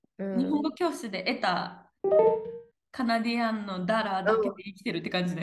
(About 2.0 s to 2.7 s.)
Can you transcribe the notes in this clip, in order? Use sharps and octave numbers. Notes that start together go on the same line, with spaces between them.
G4
D#5
A4
A#4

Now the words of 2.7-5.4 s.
カナディアンのダラーだけで生きてるって感じで。